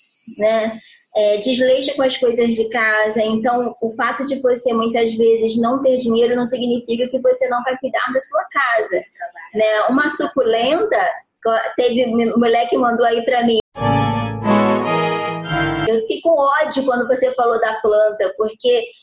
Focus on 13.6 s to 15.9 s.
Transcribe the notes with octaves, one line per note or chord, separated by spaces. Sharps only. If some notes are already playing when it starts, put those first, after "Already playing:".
A1 C#3 A#3 A4 D5 G#5
G#3 B3 E4 F#4 A4 C#5
E3 G#4 A#4 D#5 D#6
G#1 D3 D#3 E4 F5 G6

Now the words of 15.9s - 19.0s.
Eu fiquei com ódio quando você falou da planta, porque